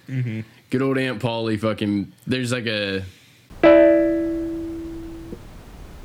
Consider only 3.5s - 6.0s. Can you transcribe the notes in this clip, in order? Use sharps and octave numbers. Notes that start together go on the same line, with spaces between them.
E4 D5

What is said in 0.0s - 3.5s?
Mm-hmm. Good old Aunt Polly. Fucking, there's like a.